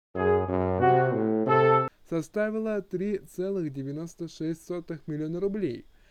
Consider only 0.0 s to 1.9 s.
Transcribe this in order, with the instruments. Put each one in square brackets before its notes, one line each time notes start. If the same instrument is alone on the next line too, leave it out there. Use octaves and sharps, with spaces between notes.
[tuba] F#2 [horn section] G#4
[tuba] F#2
[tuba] C3 [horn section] F#4
[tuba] A2
[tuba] C3 [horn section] A4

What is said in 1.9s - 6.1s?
составила 3,96 миллиона рублей–